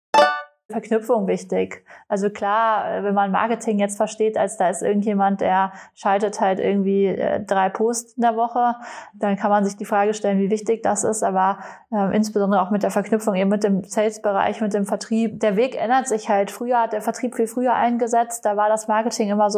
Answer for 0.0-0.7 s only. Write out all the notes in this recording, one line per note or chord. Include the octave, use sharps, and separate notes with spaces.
D5 F#5 A5